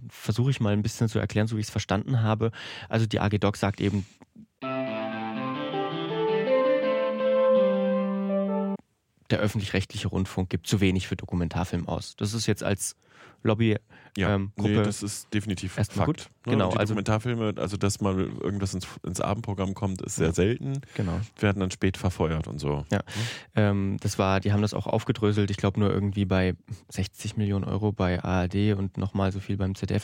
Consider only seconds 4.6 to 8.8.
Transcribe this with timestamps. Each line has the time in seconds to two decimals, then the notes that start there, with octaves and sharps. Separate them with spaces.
4.63 C3 E5
4.87 A2
5.00 G5
5.12 A2
5.36 C3 C5
5.55 D3
5.73 D3 G4
5.92 E3
6.10 E3 A4
6.28 G3
6.46 C4 C5
6.65 D4
6.83 A3 C5
7.20 A3 C5
7.56 G3
8.29 D5
8.48 A4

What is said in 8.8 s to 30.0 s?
der öffentlich-rechtliche Rundfunk gibt zu wenig für Dokumentarfilm aus. Das ist jetzt als Lobby Ja, ähm, nee, das ist definitiv erstmal Fakt. gut. Genau, die also- Dokumentarfilme, also dass mal irgendwas ins, ins Abendprogramm kommt, ist sehr Ja. selten. genau. Werden dann spät verfeuert und so. Ja, ähm, das war, die haben das auch aufgedröselt, ich glaube nur irgendwie bei 60 Millionen Euro bei ARD und nochmal so viel beim ZDF.